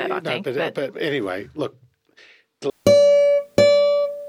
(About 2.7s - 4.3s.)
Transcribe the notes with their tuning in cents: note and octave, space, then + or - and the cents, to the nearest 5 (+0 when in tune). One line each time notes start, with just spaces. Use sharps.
D5 -40
D5 -30